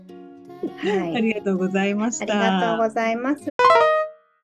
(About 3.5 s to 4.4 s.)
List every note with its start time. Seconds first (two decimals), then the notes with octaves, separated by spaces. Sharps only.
3.59 B4
3.65 C6
3.70 E5
3.75 A#4
3.81 D#5